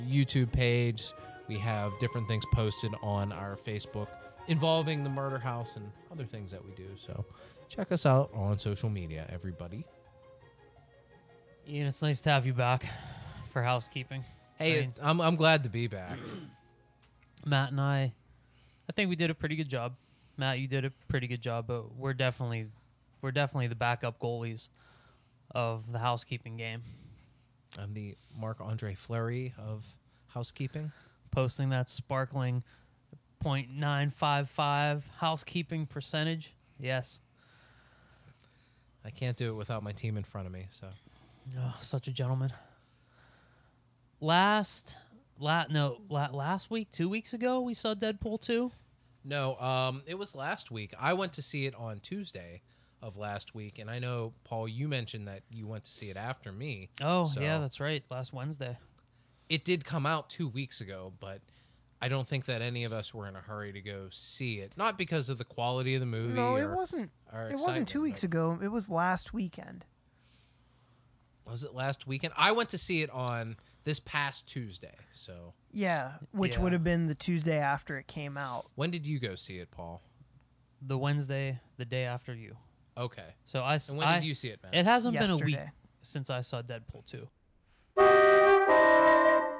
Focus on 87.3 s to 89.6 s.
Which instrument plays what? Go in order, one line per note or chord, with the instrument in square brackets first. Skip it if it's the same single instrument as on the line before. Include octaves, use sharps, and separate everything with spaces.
[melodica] F#4 D#5 [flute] G4
[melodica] D4 E4 C5 [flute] D#5